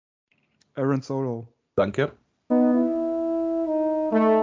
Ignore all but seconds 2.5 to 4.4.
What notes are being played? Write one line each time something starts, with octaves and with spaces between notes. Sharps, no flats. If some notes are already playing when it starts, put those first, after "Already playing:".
Already playing: B3 D#4
E4
D#4
A3 D#4